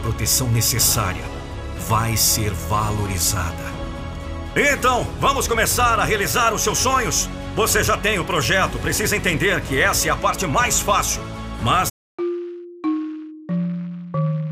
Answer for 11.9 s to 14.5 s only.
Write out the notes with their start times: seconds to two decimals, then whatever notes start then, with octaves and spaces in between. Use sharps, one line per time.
12.19 F4
12.84 D#4
13.49 F3
14.14 D#3